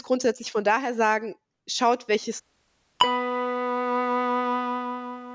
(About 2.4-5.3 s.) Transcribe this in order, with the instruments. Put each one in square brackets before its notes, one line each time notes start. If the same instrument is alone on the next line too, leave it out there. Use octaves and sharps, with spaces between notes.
[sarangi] B3 [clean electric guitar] B4 B5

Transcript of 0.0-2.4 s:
grundsätzlich von daher sagen, schaut, welches